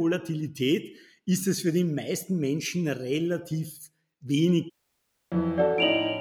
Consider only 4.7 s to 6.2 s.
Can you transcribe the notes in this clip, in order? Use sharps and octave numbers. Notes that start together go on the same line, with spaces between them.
F2 E3
C#4 F#4 A4 D5
A2 C#4 D#4 D7 F7 F#7